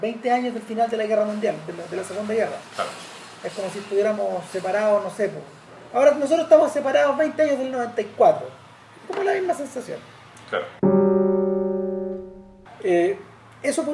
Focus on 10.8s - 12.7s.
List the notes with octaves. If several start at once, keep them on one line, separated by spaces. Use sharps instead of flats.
F#3 G3